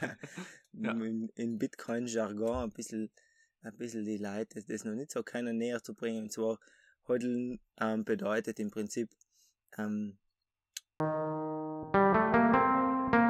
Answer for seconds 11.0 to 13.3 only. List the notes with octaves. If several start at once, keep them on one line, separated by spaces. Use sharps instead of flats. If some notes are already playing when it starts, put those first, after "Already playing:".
Already playing: D#3
G3
A3
A#3
C4
A#3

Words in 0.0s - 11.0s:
Ja. in, in Bitcoin-Jargon ein bisschen, ein bisschen die Leute das noch nicht so keiner näher zu bringen. Und zwar, Hoddeln ähm, bedeutet im Prinzip, ähm,